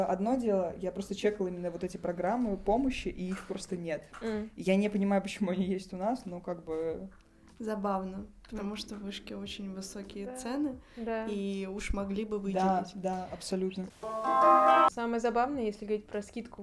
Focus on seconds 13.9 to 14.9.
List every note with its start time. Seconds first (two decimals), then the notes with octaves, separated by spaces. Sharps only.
14.03 A3
14.24 C4 E4
14.41 C4 E4 D#5
14.66 E4 E5 G5 A#5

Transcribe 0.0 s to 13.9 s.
одно дело, я просто чекала именно вот эти программы помощи, и их просто нет. Mm. Я не понимаю, почему они есть у нас, но как бы забавно, потому что в вышке очень высокие да. цены, да. и уж могли бы выделить. Да, да, абсолютно.